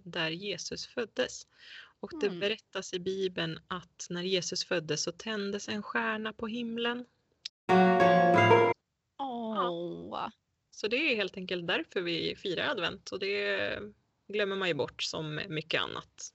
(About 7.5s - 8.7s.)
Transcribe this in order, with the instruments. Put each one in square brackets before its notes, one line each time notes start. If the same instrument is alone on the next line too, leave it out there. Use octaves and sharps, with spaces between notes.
[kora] F#3 A#3 F#4
F3 C#5
A2 E4 F5
[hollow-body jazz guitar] A#4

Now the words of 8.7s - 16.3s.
Åh. Så det är helt enkelt därför vi firar advent och det glömmer man ju bort som mycket annat.